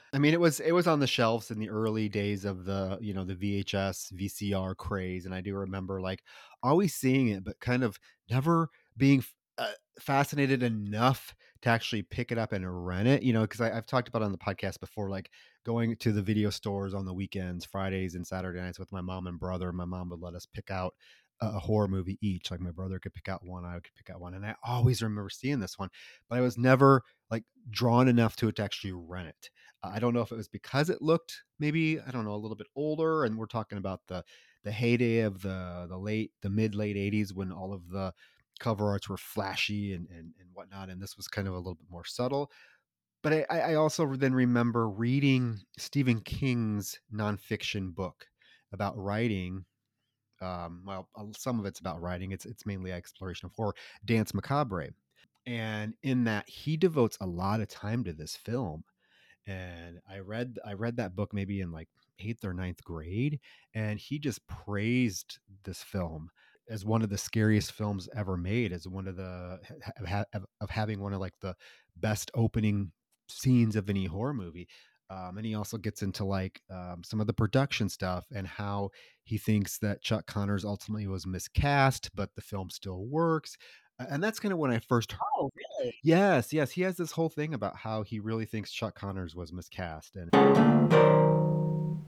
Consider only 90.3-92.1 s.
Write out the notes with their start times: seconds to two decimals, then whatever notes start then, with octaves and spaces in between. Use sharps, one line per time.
90.33 C#2 G#3 C#4 G#4 A4 F#5
90.55 D2 A#2 A3
90.91 D#3 F#3 A#4 C5 D5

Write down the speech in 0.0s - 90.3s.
I mean, it was it was on the shelves in the early days of the you know the VHS VCR craze, and I do remember like always seeing it, but kind of never being uh, fascinated enough to actually pick it up and rent it, you know, because I've talked about on the podcast before, like going to the video stores on the weekends, Fridays and Saturday nights with my mom and brother. My mom would let us pick out a horror movie each. Like my brother could pick out one, I could pick out one. And I always remember seeing this one, but I was never like drawn enough to it to actually rent it. I don't know if it was because it looked maybe, I don't know, a little bit older. And we're talking about the, the heyday of the, the late, the mid late 80s when all of the, cover arts were flashy and, and, and whatnot. And this was kind of a little bit more subtle. But I, I also then remember reading Stephen King's nonfiction book about writing. Um, well, some of it's about writing. It's it's mainly exploration of horror. Danse Macabre, and in that he devotes a lot of time to this film. And I read I read that book maybe in like eighth or ninth grade, and he just praised this film as one of the scariest films ever made as one of the of, of having one of like the best opening scenes of any horror movie um, and he also gets into like um, some of the production stuff and how he thinks that Chuck Connors ultimately was miscast, but the film still works. And that's kind of when I first heard. Oh, really? Yes, yes. He has this whole thing about how he really thinks Chuck Connors was miscast, and